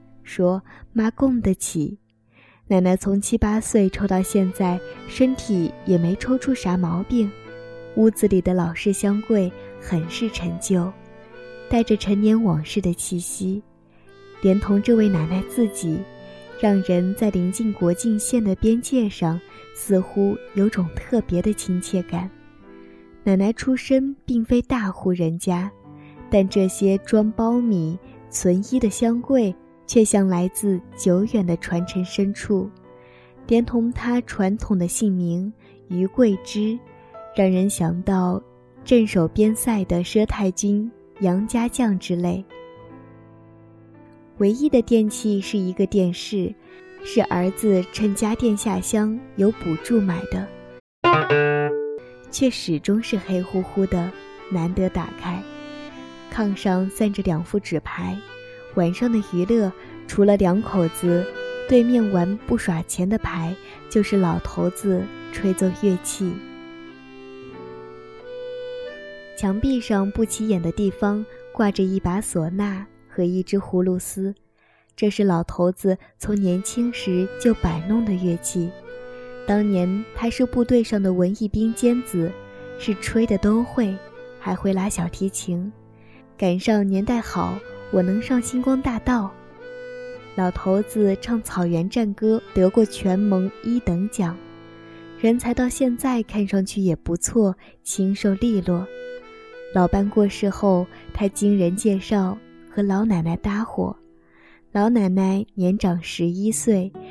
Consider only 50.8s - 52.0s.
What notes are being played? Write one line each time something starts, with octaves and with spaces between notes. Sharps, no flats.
F4
D#3
F#4
D3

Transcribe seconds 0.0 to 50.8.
说妈供得起。奶奶从七八岁抽到现在，身体也没抽出啥毛病。屋子里的老式香柜很是陈旧，带着陈年往事的气息，连同这位奶奶自己。让人在临近国境线的边界上，似乎有种特别的亲切感。奶奶出身并非大户人家，但这些装苞米、存衣的箱柜，却像来自久远的传承深处。连同她传统的姓名于桂枝，让人想到镇守边塞的佘太君、杨家将之类。唯一的电器是一个电视，是儿子趁家电下乡有补助买的，